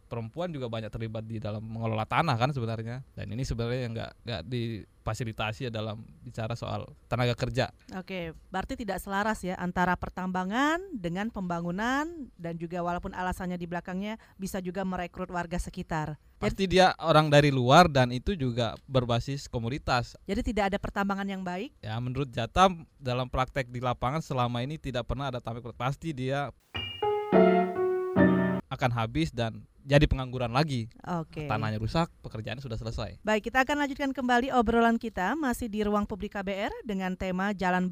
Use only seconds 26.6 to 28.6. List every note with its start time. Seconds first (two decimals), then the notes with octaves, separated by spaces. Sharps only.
26.75 D7 F7
27.02 G#4
27.32 F#3 A3 F4 A4 E5 F5
27.76 F#4
28.16 F#2 C3 F#3 D#4 D5 A6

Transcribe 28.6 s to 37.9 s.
akan habis dan jadi pengangguran lagi. Oke. Okay. Tanahnya rusak, pekerjaan sudah selesai. Baik, kita akan lanjutkan kembali obrolan kita masih di ruang publik KBR dengan tema Jalan